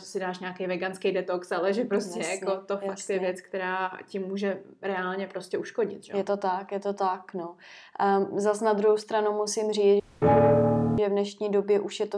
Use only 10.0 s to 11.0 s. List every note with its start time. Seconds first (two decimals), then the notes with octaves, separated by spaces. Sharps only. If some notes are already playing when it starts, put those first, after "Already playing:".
10.22 D#1 A4 D5 G#5